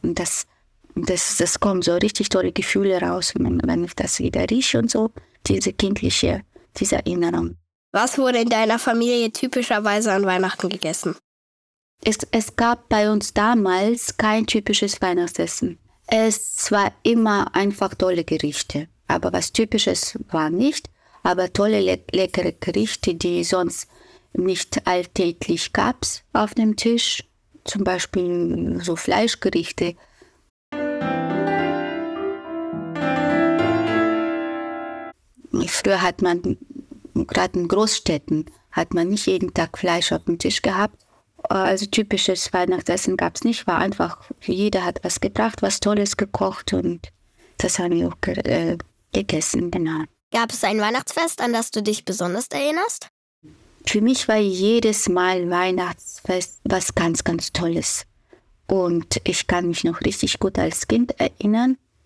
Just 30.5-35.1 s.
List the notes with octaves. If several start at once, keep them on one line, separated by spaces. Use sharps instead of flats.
B3 D4
E3 C4
G3 D4
G4
D4 F4
E4
G4
E4
E3
D4
E3 C4
D4
E3 E4
A2 F4
A3 E4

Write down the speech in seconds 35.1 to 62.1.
Früher hat man, gerade in Großstädten, hat man nicht jeden Tag Fleisch auf dem Tisch gehabt. Also typisches Weihnachtsessen gab's nicht, war einfach, jeder hat was gebracht, was Tolles gekocht und das haben wir auch äh, gegessen, genau. Gab es ein Weihnachtsfest, an das du dich besonders erinnerst? Für mich war jedes Mal Weihnachtsfest was ganz, ganz Tolles. Und ich kann mich noch richtig gut als Kind erinnern.